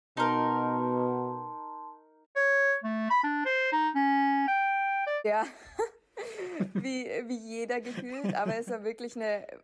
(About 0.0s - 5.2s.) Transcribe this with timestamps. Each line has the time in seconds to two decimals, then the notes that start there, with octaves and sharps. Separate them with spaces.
0.17 B2 D#4 A#4 A5 C6
2.36 C#5
2.84 A3
3.10 B5
3.24 D4
3.46 C5
3.72 D#4
3.95 C#4
4.48 G5
5.07 D5